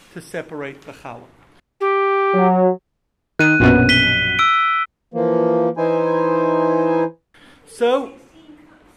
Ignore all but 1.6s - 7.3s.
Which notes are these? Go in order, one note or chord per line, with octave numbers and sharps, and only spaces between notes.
G4
F#3
D#3 F#6 D#7
A#1 F#2 B2
B6 D#7 G7
E6 D7
E3 F3 A#3
E3 D#4 E4 C5 G#5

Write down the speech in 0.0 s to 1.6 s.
to separate the challah?